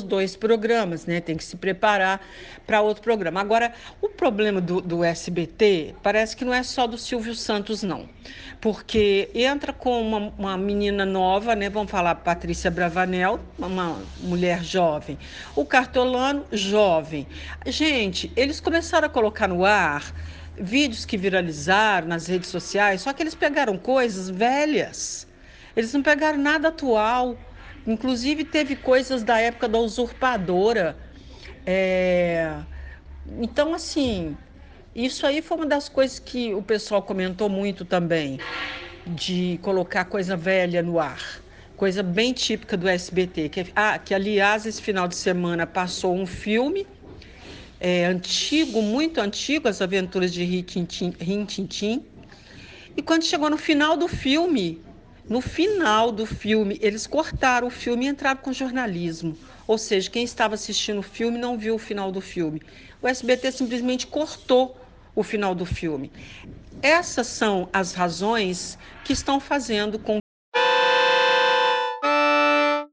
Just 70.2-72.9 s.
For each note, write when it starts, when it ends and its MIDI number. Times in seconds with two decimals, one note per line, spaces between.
70.56 71.97 71
70.56 71.97 72
70.56 71.97 81
72.04 72.78 62
72.04 72.78 88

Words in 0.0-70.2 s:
dois programas, né? Tem que se preparar para outro programa. Agora, o problema do, do, SBT parece que não é só do Silvio Santos, não. Porque entra com uma, uma menina nova, né? Vamos falar Patrícia Bravanel, uma mulher jovem. O Cartolano, jovem. Gente, eles começaram a colocar no ar vídeos que viralizaram nas redes sociais, só que eles pegaram coisas velhas. Eles não pegaram nada atual. Inclusive teve coisas da época da usurpadora. É... Então, assim, isso aí foi uma das coisas que o pessoal comentou muito também, de colocar coisa velha no ar. Coisa bem típica do SBT. Que, ah, que aliás, esse final de semana passou um filme é, antigo, muito antigo, As Aventuras de Rin Tintin. E quando chegou no final do filme, no final do filme, eles cortaram o filme e entraram com jornalismo. Ou seja, quem estava assistindo o filme não viu o final do filme. O SBT simplesmente cortou o final do filme. Essas são as razões que estão fazendo com